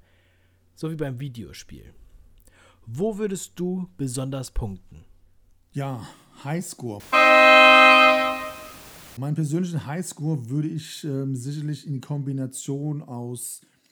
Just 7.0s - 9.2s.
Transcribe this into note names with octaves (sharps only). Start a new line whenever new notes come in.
C4 D#4 D#5